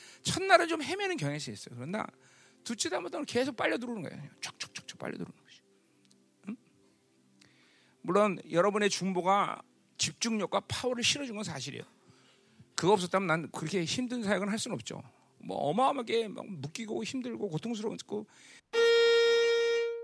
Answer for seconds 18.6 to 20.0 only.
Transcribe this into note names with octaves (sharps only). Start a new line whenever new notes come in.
A#4